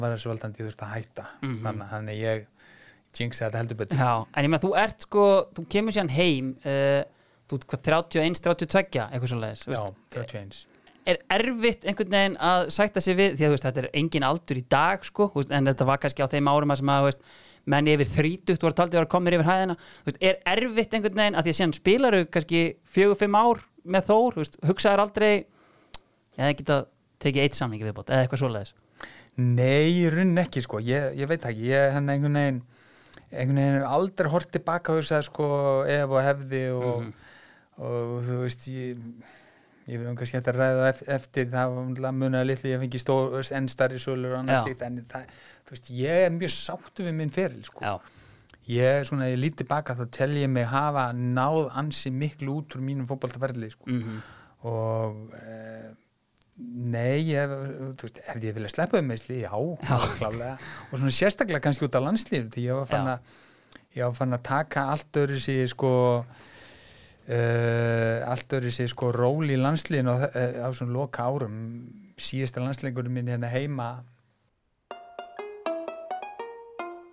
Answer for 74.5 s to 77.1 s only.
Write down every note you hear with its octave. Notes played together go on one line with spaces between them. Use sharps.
F5
F5
G#4
E4
E5
F#5
G#5
A#4
F4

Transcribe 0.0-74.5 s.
var ég þurfti að hætta. Mhm. þannig, þannig ég jinxaði þetta heldur betur. Já, en ég með þú ert sko þú kemur síðan heim uh, þú ert hvað 31, 32 eitthvað svo leiðis Já, 31 er erfitt einhvern veginn að sætta sig við því að veist, þetta er engin aldur í dag sko, en þetta var kannski á þeim árum að sem að veist, menn yfir þrítugt voru taldið að vera komnir yfir hæðina. Veist, er erfitt einhvern veginn að því að síðan spilaru kannski fjögur, fimm ár með Þór, veist, hugsaður aldrei eða geta tekið eitt samningi viðbót eða eitthvað svoleiðis. Nei, í raunin ekki sko, ég, ég veit ekki. Ég henni einhvern veginn einhvern veginn hef aldrei hort tilbaka og hugsað sko ef og hefði og, og þú veist ég, ég vil kannski hægt að ræða ef- eftir það var náttúrulega munaði litlu ég fengi enn starri sölur og annars slíkt en það, þú veist ég er mjög sáttu við minn feril sko já, ég, svona, ég lítið baka þá tel ég mig hafa náð ansi miklu út úr mínum fótboltaferli sko. Mhm. og e, nei, ég, þú veist, ef ég vilja sleppa um meðsli, já, klálega og svona sérstaklega kannski út á landslíf því ég var fann Já. að ég var fann að taka allt öðru sér sko uh, allt öðru sér sko ról í landslíðin á, á svona loka árum síðasta landsleikurinn minn hérna heima